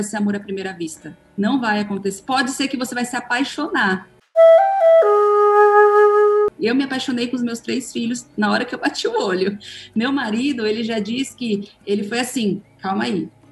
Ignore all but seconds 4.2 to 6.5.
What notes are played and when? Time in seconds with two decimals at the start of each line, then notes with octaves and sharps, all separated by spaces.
4.36 E5
4.58 G5
4.80 E5
5.02 G#4